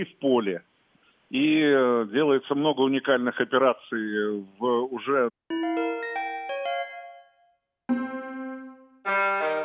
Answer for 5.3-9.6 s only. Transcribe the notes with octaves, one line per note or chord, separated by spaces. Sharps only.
E4
F5
A#4
A#6
G5
C#5
F5
C4
G3
D#3